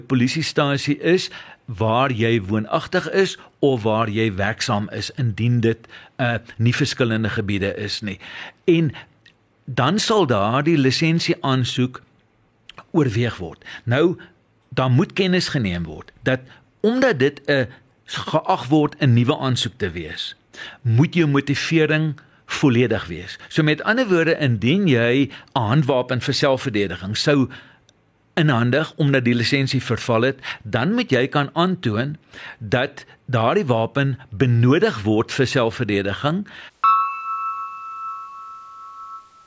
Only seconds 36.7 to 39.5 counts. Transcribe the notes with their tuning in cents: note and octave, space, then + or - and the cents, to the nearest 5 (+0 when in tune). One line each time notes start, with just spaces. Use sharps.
C#6 +0 E6 +0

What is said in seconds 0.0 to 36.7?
polisiestasie is waar jy woonagtig is of waar jy werksaam is indien dit uh nie verskillende gebiede is nie. En dan sal daardie lisensie aansoek oorweeg word. Nou dan moet kennis geneem word dat omdat dit 'n geag word 'n nuwe aansoek te wees, moet jou motivering volledig wees. So met ander woorde, indien jy 'n handwapen vir selfverdediging sou inhandig omdat die lisensie verval het, dan moet jy kan aantoon dat daardie wapen benodig word vir selfverdediging